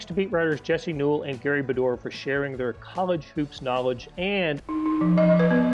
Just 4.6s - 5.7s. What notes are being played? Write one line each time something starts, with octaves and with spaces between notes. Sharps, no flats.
D#4
D#4
F3
F3 D#5
F3
B4
B3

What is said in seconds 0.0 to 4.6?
to beat writers Jesse Newell and Gary Bedore for sharing their college hoops knowledge, and